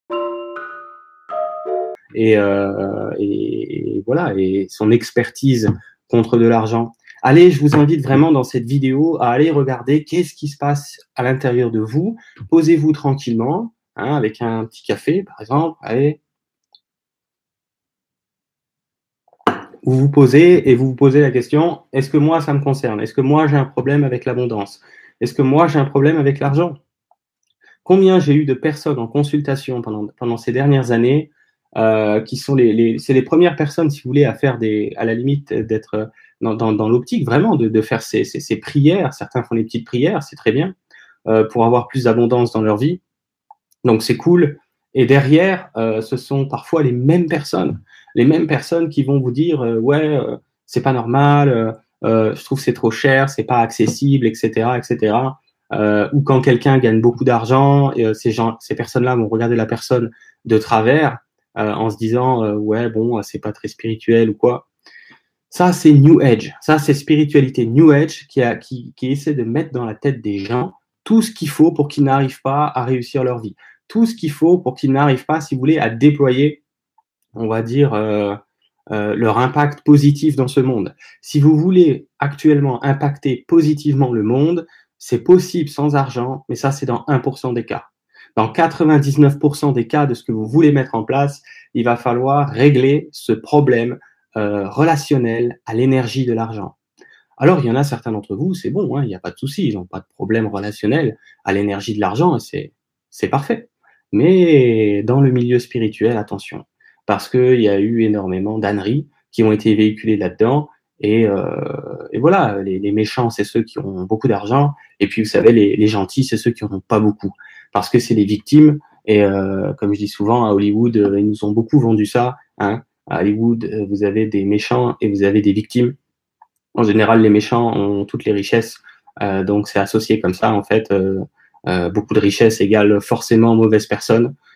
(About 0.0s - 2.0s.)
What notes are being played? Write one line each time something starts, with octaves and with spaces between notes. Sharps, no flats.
F4 D5 C6 E6 F7
D#6 E6 F#6
D#5 F5 D#6 E6
F#4 A4 D#5 F5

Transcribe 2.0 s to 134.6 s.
et, et son expertise contre de l'argent? Allez, je vous invite vraiment dans cette vidéo à aller regarder qu'est-ce qui se passe à l'intérieur de vous. Posez-vous tranquillement, hein, avec un petit café, par exemple. Vous vous posez et vous vous posez la question, est-ce que moi ça me concerne? Est-ce que moi j'ai un problème avec l'abondance? Est-ce que moi j'ai un problème avec l'argent? Combien j'ai eu de personnes en consultation pendant, ces dernières années euh, qui sont les, premières personnes, si vous voulez, à faire des, à la limite d'être dans, l'optique vraiment de, faire ces, prières. Certains font des petites prières, c'est très bien euh, pour avoir plus d'abondance dans leur vie. Donc c'est cool. Et derrière, euh, ce sont parfois les mêmes personnes les mêmes personnes qui vont vous dire euh, ouais euh, c'est pas normal, je trouve c'est trop cher, c'est pas accessible, etc., etc. ou quand quelqu'un gagne beaucoup d'argent, ces personnes-là vont regarder la personne de travers en se disant ouais bon c'est pas très spirituel ou quoi. Ça, c'est New Age. Ça, c'est spiritualité New Age qui, qui essaie de mettre dans la tête des gens tout ce qu'il faut pour qu'ils n'arrivent pas à réussir leur vie. Tout ce qu'il faut pour qu'ils n'arrivent pas, si vous voulez, à déployer on va dire, euh, euh, leur impact positif dans ce monde. Si vous voulez actuellement impacter positivement le monde, c'est possible sans argent, mais ça, c'est dans 1% des cas. Dans 99% des cas de ce que vous voulez mettre en place, il va falloir régler ce problème euh, relationnel à l'énergie de l'argent. Alors, il y en a certains d'entre vous, c'est bon, hein, il n'y a pas de souci, ils n'ont pas de problème relationnel à l'énergie de l'argent, c'est parfait. Mais dans le milieu spirituel, attention, parce qu'il y a eu énormément d'âneries qui ont été véhiculées là-dedans. Et, euh, et, voilà, les, méchants, c'est ceux qui ont beaucoup d'argent, et puis vous savez, les, gentils, c'est ceux qui n'en ont pas beaucoup, parce que c'est les victimes. Et euh, comme je dis souvent, à Hollywood, euh, ils nous ont beaucoup vendu ça. Hein. À Hollywood, euh, vous avez des méchants et vous avez des victimes. En général, les méchants ont toutes les richesses, euh, donc c'est associé comme ça. En fait, euh, beaucoup de richesses égale forcément mauvaise personne,